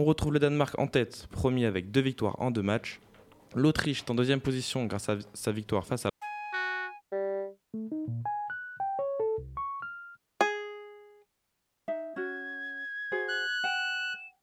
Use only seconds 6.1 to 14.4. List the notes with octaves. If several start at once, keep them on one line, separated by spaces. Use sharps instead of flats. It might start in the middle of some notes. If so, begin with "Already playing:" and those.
G#5
F#4
G3
A3
D#4
A#2
G#5
F#6
G5
C#5
A4
C2
C#6
F6
G#4
D#4 E5
C#4 F#4 G#6
F#4 G#4 C5
F#6
F#5 G5 E7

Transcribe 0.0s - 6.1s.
retrouve le Danemark en tête, premier avec deux victoires en deux matchs. L'Autriche est en deuxième position grâce à sa victoire face à